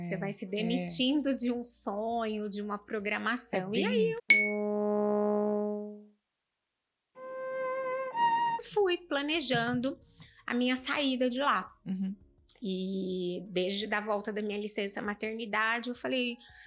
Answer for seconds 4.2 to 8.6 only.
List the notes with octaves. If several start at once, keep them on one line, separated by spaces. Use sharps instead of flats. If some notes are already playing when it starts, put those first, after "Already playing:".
G#3 C#7
C5
A#5